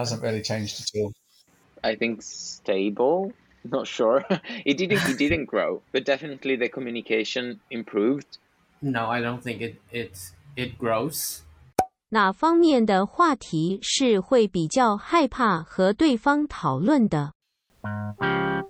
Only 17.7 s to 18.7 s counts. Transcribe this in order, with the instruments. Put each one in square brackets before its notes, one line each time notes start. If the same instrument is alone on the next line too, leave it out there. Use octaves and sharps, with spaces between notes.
[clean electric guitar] G#2
[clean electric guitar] C#2 C#3 F3 [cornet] G4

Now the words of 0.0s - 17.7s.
hasn't really changed at all. I think stable. Not sure. it didn't. It didn't grow, but definitely the communication improved. No, I don't think it it it grows. 哪方面的话题是会比较害怕和对方讨论的？